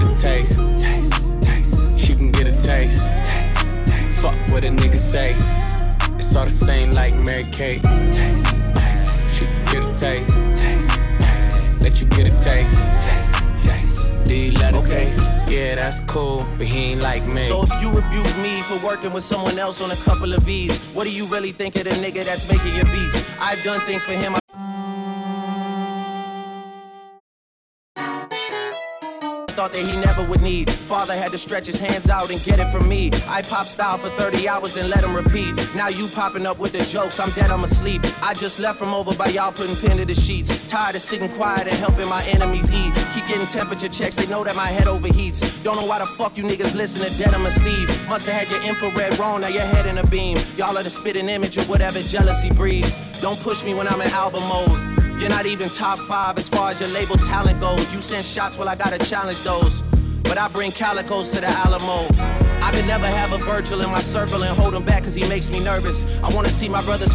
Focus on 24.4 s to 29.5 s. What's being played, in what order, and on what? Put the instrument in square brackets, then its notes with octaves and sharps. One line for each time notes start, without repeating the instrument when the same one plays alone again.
[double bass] F#3 G3 [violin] G4
[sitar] C#3 A#3 F#4
B3 A4
B2 F4 G#4
E5
D#4
D4